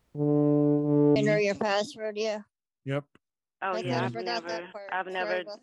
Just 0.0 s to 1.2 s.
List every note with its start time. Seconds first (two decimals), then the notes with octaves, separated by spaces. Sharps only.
0.16 D3
0.82 D3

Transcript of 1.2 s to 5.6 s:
ID. know your password. Yeah. Yep. Oh Like, yeah, I I've forgot never, that part. I've never about